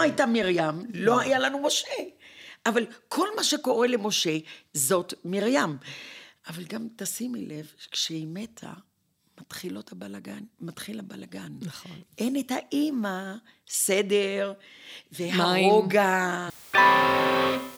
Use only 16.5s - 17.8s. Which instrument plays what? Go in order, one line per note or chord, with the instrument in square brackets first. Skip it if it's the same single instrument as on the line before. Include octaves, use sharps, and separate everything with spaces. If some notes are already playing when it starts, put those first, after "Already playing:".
[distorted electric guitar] C4 D#5 [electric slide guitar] G4 A4 C#5 [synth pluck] B5 A6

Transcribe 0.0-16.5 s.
הייתה מרים, לא היה לנו משה. אבל כל מה שקורה למשה זאת מרים. אבל גם תשימי לב, כשהיא מתה, מתחילות הבלגן, מתחיל הבלגן. נכון. אין את האימא, סדר, והרוגע.